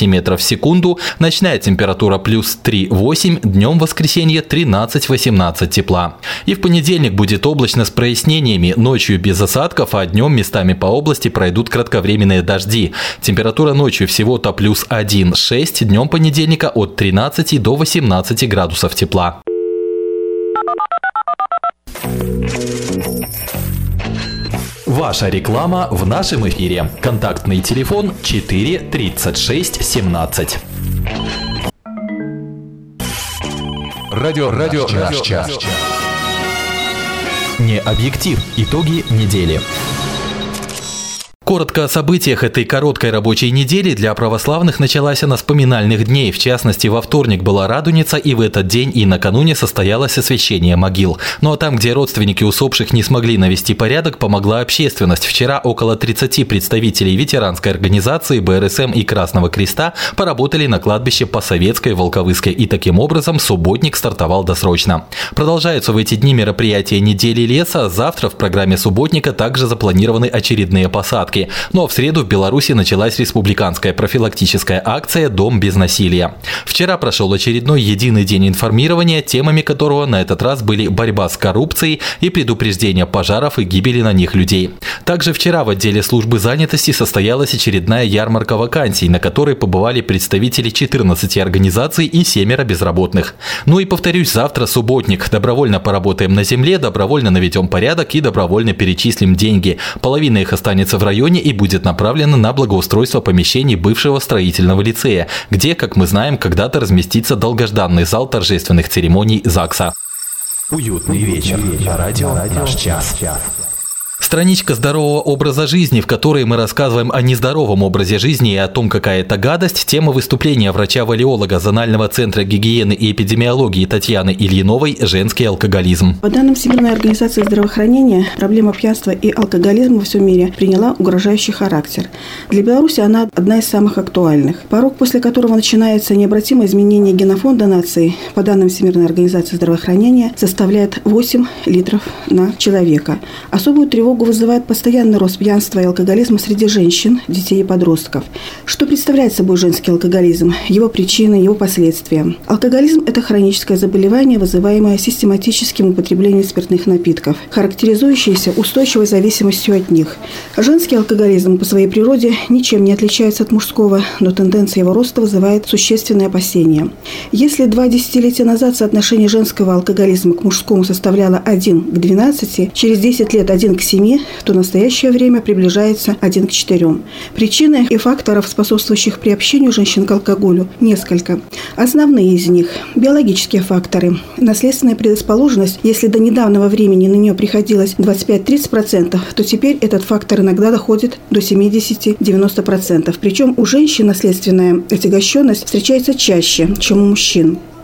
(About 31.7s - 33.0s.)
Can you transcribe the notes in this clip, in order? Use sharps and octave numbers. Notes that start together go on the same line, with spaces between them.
A3
G#3
D#4
D3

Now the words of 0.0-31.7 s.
метров в секунду, ночная температура плюс 3-8, днем воскресенье 13-18 тепла. И в понедельник будет облачно с прояснениями, ночью без осадков, а днем местами по области пройдут кратковременные дожди. Температура ночью всего-то плюс 1-6, днем понедельника от 13 до 18 градусов тепла. Ваша реклама в нашем эфире. Контактный телефон 4 36 17.